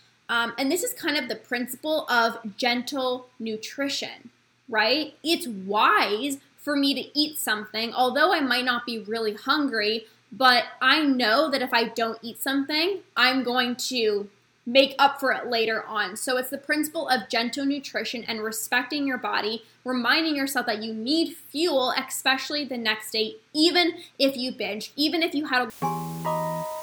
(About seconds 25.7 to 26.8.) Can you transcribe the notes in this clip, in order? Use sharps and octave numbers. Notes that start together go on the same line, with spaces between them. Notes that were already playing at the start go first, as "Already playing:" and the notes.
E2 G4 G#5 C6
F#4 D#5 A#5 B5 D6